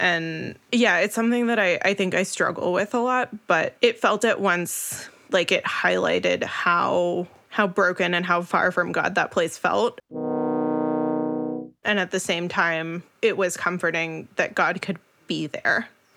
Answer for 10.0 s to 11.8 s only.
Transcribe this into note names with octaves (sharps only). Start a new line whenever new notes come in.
B1 D#3 B3